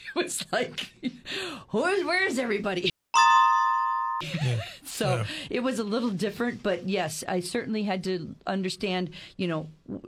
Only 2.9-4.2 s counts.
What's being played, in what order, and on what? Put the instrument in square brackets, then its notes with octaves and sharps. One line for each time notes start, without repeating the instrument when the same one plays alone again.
[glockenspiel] A#5 C6 D#6 A6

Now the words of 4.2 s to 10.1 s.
Yeah. so yeah. it was a little different, but yes, I certainly had to understand, you know,